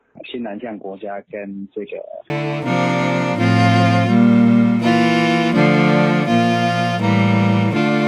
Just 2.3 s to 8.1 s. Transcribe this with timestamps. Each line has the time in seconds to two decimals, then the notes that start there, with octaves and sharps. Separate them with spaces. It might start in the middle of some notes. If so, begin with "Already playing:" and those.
Already playing: D3 A3 E4
2.63 C3 F3 A#3 D4
3.35 A2 F3 C4 F4
4.08 A#2 G3 A#3
4.80 E3 A#3 F4
5.53 D3 F3 A3 D4
6.26 A#2 F3 A#3 F4
6.98 A2 E3 G3 A#3
7.71 D3 A3 D4 F4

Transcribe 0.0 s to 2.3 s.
新南向国家跟这个